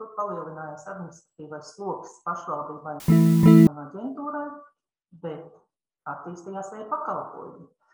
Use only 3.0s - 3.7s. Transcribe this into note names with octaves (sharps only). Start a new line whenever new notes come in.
E3 A3 E4
E3 A3 E4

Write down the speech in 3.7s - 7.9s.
un aģentūrai, bet attīstījās e-pakalpojumi.